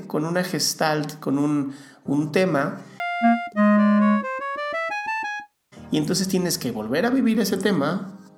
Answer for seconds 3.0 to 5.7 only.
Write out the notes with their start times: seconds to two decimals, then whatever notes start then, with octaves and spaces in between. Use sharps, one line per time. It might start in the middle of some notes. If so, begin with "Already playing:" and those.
Already playing: F5
3.23 A#3
3.56 G#3 D#5
3.78 D5
4.01 C#5
4.23 C5
4.40 C#5
4.57 D5
4.73 E5
4.91 G#5
5.07 A5
5.24 G#5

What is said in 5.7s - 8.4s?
y entonces tienes que volver a vivir ese tema